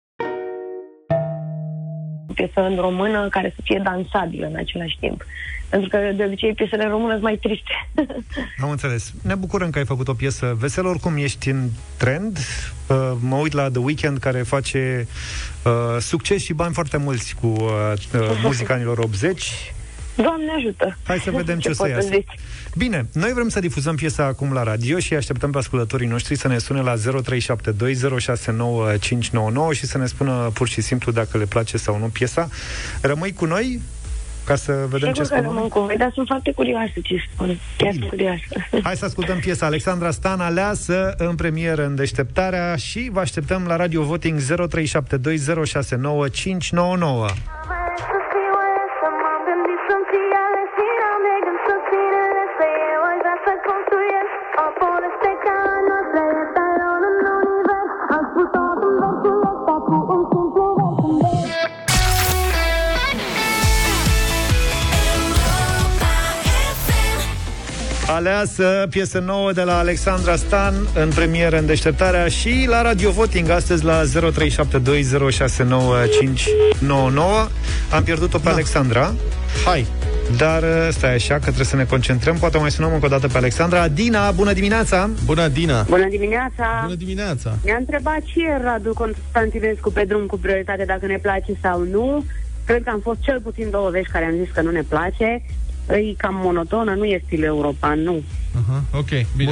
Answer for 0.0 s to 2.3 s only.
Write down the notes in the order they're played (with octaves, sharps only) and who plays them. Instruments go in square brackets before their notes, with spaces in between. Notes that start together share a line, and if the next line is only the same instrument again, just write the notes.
[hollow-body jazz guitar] D#4 F#4 A#4
[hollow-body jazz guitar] D#3 [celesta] E5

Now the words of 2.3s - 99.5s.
piesă în română care să fie dansabilă în același timp. Pentru că, de obicei, piesele în română sunt mai triste. Am înțeles. Ne bucurăm că ai făcut o piesă veselă. Oricum ești în trend. Uh, mă uit la The Weeknd care face uh, succes și bani foarte mulți cu uh, uh, muzica anilor 80. Doamne ajută! Hai să vedem ce, o să pot iasă. zic? Bine, noi vrem să difuzăm piesa acum la radio și așteptăm pe ascultătorii noștri să ne sune la 0372069599 și să ne spună pur și simplu dacă le place sau nu piesa. Rămâi cu noi ca să vedem ce Sigur că spun rămân cu voi, dar sunt foarte curioasă ce spun. Chiar sunt curioasă. Hai să ascultăm piesa Alexandra Stan aleasă în premieră în deșteptarea și vă așteptăm la Radio Voting 0372069599. Aleasă, piesă nouă de la Alexandra Stan în premieră în deșteptarea și la Radio Voting astăzi la 0372069599. Am pierdut-o pe da. Alexandra. Hai! Dar uh, stai așa că trebuie să ne concentrăm. Poate mai sunăm încă o dată pe Alexandra. Dina, bună dimineața! Bună, Dina! Bună dimineața! Bună dimineața! Mi-a întrebat și ieri Radu Constantinescu pe drum cu prioritate dacă ne place sau nu. Cred că am fost cel puțin două vești care am zis că nu ne place. E cam monotonă, nu e stil european, nu. Aha, ok, bine,